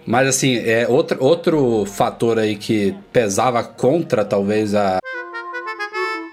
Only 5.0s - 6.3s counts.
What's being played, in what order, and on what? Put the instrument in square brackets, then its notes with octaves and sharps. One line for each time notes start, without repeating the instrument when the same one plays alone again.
[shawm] C5
[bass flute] F4 [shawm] B4
[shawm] A#4
B4
A4
G#4
[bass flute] F#4 [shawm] A4
[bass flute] F4
E4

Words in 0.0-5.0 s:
Mas assim, é outro, outro fator aí que pesava contra talvez a,